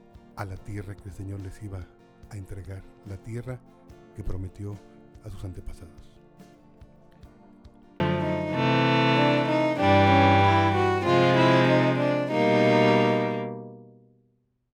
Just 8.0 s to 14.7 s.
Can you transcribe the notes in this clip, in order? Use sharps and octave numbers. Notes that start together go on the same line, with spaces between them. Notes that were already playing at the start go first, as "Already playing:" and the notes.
Already playing: F#2 D3 F3 A3
D#4
C3 E3 A3
D4
D#4
G2 E3 G3 D4
C#4
E4
F#4
C3 F3 G#3 F4
E4
D#4
D4
B2 G3 A#3 D#4